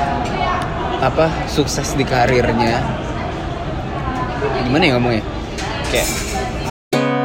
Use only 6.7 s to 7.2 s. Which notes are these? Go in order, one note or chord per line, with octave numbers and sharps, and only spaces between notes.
C#3 G#3 B3 F#5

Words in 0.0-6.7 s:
apa sukses di karirnya gimana ya ngomongnya? Kayak